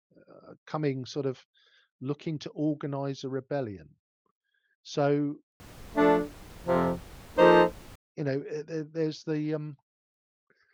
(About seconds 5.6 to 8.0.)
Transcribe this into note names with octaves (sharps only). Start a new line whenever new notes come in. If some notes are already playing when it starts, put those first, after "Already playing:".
F3 A3 D4 A4
F2 C3 F3
F3 A#3 D#4 A4 C5